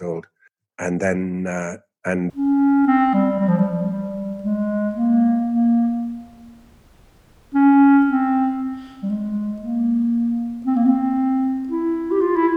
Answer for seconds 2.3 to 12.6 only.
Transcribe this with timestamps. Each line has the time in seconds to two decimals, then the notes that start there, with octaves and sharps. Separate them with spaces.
2.36 C#4
2.87 C4
3.13 G3
3.39 G3
3.48 F3
3.59 G3
3.91 G3
4.43 G#3
4.95 A#3
5.47 A#3
7.54 C#4
8.06 C4
9.03 G3
9.10 G#3
9.62 A#3
10.66 C4
10.76 A#3
10.86 C4
11.68 E4
12.11 G4
12.21 F4
12.36 E4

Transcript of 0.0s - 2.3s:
old. And then uh, and